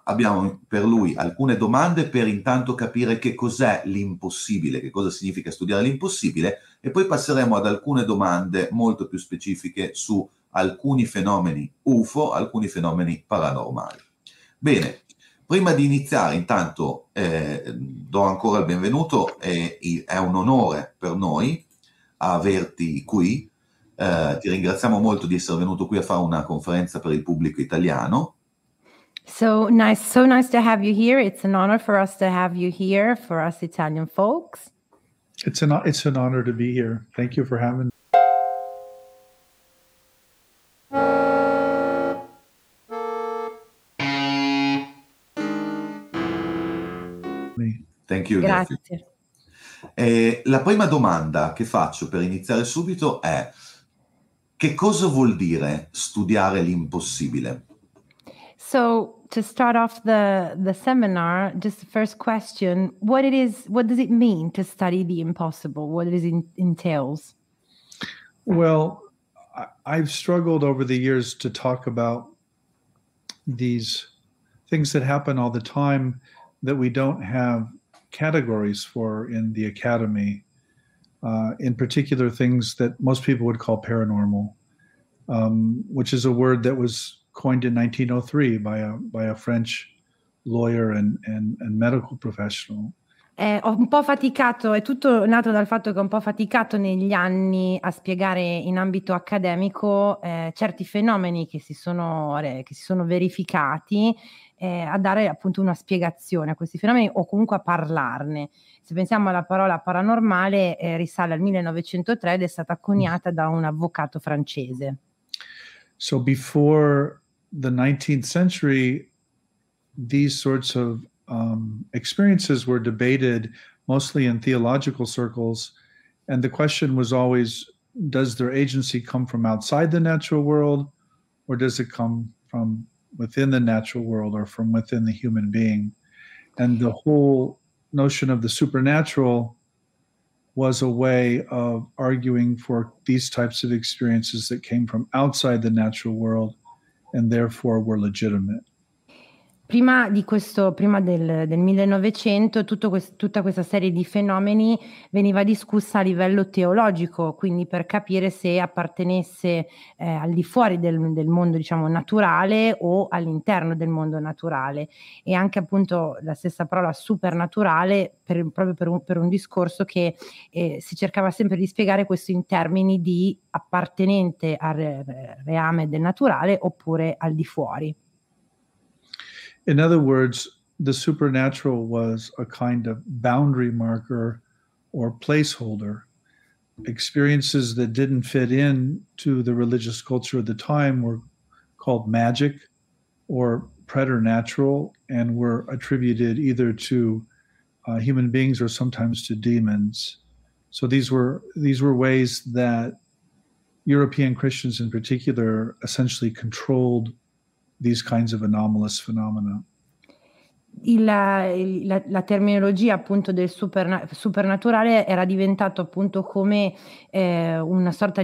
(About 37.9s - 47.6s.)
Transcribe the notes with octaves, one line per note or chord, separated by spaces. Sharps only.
G#4 C5 F5 F#5
F2 A#2 C#4
A#3 A4
C#3
D#3 G#3 D4
C2 F2 G#2 E3
C#2 F#4